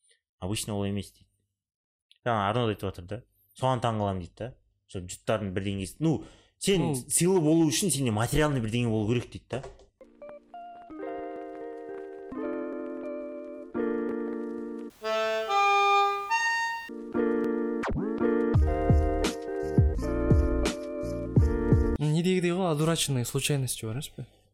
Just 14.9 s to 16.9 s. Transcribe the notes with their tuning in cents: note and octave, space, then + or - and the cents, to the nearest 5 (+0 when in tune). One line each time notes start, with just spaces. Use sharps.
A3 +0
G4 +40
A#5 -20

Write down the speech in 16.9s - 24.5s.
Недегідей ғой одураченные случайностью бар емес